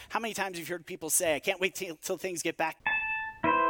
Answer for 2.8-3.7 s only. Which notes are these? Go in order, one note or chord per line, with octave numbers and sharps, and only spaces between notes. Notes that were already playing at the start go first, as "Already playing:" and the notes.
A5
E4 B4 C5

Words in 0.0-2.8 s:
How many times have you heard people say, I can't wait till, things get back